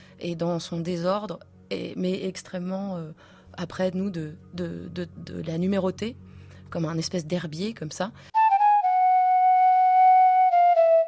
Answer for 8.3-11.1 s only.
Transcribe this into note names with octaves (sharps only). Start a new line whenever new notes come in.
A5
G5
G#5
F#5
F5
E5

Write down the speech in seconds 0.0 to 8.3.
et dans son désordre, mais extrêmement euh, après nous de, de, de, la numéroter comme un espèce d'herbier comme ça